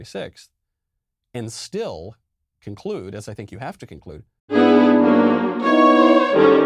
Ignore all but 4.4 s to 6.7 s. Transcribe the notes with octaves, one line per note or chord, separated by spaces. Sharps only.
G#2 B3 D4 E4 G#4
F#3 A#3
B3 D#4 E4 C#5
G#2 D#3 G3 C#4 A4